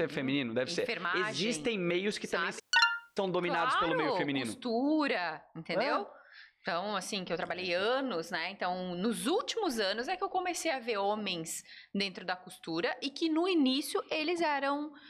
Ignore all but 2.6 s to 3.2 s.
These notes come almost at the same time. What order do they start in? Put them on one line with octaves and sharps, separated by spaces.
F#6 A#5 A6 F6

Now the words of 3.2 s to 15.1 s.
são dominados pelo meio Claro, feminino. Costura, entendeu? Então, assim, que eu trabalhei anos, né? Então, nos últimos anos é que eu comecei a ver homens dentro da costura e que no início eles eram.